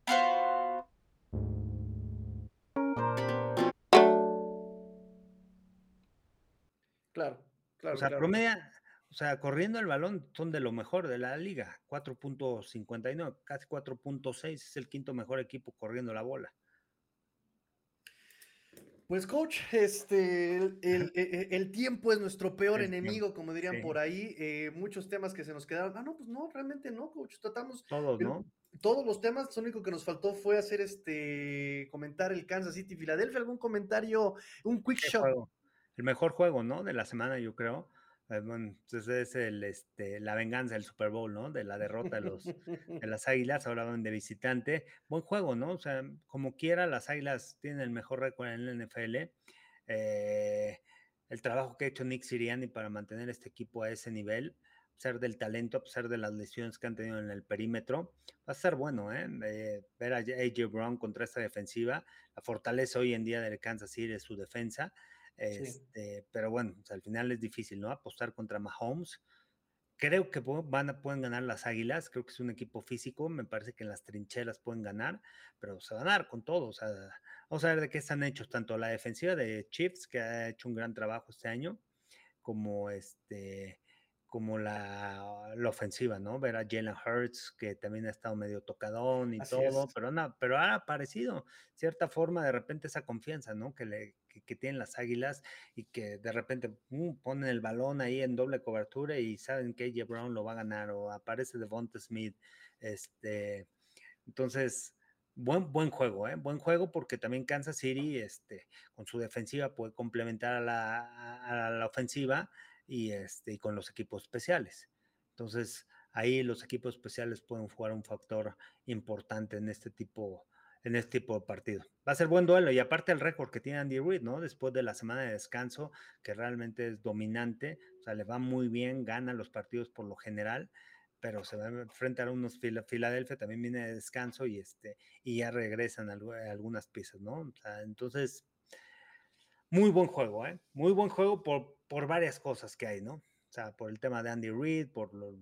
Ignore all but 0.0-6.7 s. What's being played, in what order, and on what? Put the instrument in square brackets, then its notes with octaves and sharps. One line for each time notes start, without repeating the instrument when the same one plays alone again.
[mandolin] B3 F4 F#4 C5
[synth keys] D2 G#2
[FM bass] C#4 [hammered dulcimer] A#4
[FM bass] A#2 [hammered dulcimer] D4 A#4 C5
[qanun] C4 G4 B5
B3
[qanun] B2 F3 C#4 [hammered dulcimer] C4
[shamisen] F#3 A3 D4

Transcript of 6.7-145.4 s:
Claro, claro. O sea, promedia, o sea, corriendo el balón son de lo mejor de la liga, 4.59, casi 4.6, es el quinto mejor equipo corriendo la bola. Pues coach, este, el, e, e, tiempo es nuestro peor enemigo, como dirían por ahí. Eh, muchos temas que se nos quedaron. Ah, no, pues no, realmente no, coach. Tratamos. Todos, ¿no? Todos los temas. Lo único que nos faltó fue hacer este, comentar el Kansas City Filadelfia. ¿Algún comentario? Un quick shot. El mejor juego, ¿no? De la semana, yo creo. Eh, entonces es el, este, la venganza del Super Bowl, ¿no? De la derrota de, los, de las Águilas, van de visitante. Buen juego, ¿no? O sea, como quiera, las Águilas tienen el mejor récord en la NFL. Eh, el trabajo que ha hecho Nick Siriani para mantener este equipo a ese nivel, pesar del talento, a pesar de las lesiones que han tenido en el perímetro, va a ser bueno, ¿eh? eh ver a AJ Brown contra esta defensiva. La fortaleza hoy en día del Kansas City es su defensa. Este, Pero bueno, al final es difícil, ¿no? Apostar contra Mahomes. Creo que van a, pueden ganar las Águilas, creo que es un equipo físico, me parece que en las trincheras pueden ganar, pero se van a dar con todo. O sea, vamos a ver de qué están hechos, tanto la defensiva de Chiefs, que ha hecho un gran trabajo este año, como este como la, la, ofensiva, ¿no? Ver a Jalen Hurts, que también ha estado medio tocadón y todo, pero, no, pero ha aparecido cierta forma de repente esa confianza, ¿no? Que, le, que, tienen las águilas y que de repente uh, ponen el balón ahí en doble cobertura y saben que AJ Brown lo va a ganar o aparece Devonta Smith. Este, entonces, Buen, buen juego, ¿eh? Buen juego porque también Kansas City, este, con su defensiva puede complementar a la, a la ofensiva y, este, y con los equipos especiales. Entonces, ahí los equipos especiales pueden jugar un factor importante en este tipo en este tipo de partido. Va a ser buen duelo y aparte el récord que tiene Andy Reid, ¿no? Después de la semana de descanso, que realmente es dominante, o sea, le va muy bien, gana los partidos por lo general, pero se va a enfrentar a unos Filadelfia, también viene de descanso y este y ya regresan algunas piezas, ¿no? Entonces muy buen juego, ¿eh? Muy buen juego por, por varias cosas que hay, ¿no? O sea, por el tema de Andy Reid, por,